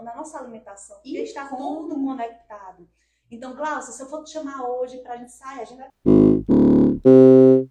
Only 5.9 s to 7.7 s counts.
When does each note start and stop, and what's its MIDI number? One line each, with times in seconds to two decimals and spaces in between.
6.06 6.35 32
6.48 6.91 26
7.05 7.56 48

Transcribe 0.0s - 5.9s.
na nossa alimentação. E está tudo conectado. Então, Glaucia, se eu for te chamar hoje para a gente sair, a gente vai